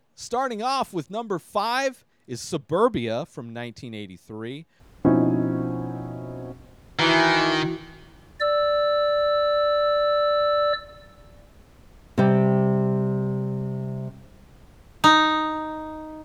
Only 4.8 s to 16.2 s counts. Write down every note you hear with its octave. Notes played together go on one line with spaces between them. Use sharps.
B2 F3 C4 C#4 D#4 E4
D#3 E3 E4 F#4
D5 E6
C3 G3
D#4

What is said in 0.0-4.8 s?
Starting off with number five is Suburbia from 1983.